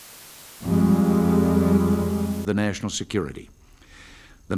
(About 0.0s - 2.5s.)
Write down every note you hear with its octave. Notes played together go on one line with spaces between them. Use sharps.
F2 G3 G#3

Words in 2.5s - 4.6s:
the national security. The